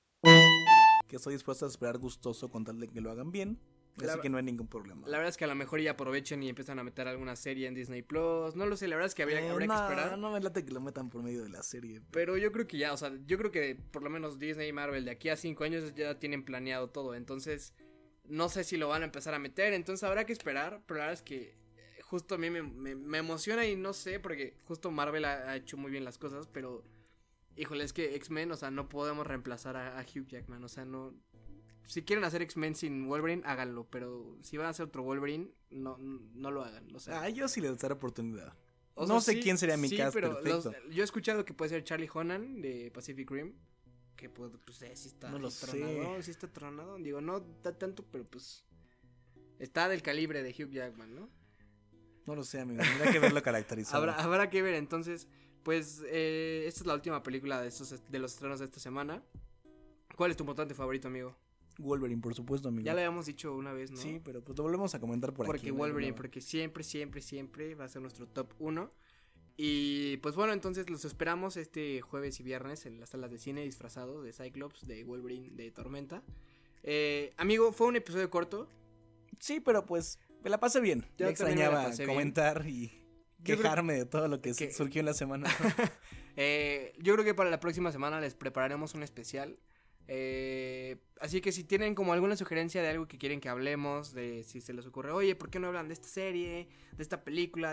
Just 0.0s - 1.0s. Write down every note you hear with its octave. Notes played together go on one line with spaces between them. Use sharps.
E3 B5
A5